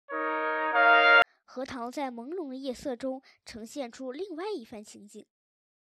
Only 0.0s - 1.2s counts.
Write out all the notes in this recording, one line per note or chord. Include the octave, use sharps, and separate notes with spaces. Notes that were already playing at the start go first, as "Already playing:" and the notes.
D#4 A#4 C#5
D#4 A#4 C#5 F5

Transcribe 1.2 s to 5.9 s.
荷塘在朦胧的夜色中呈现出另外一番情景。